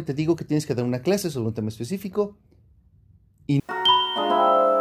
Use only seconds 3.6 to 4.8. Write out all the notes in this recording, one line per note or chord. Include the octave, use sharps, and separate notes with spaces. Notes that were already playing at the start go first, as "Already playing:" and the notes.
F#4 A#4
B5 G7
G#3 D4 F4
C4 E4 E5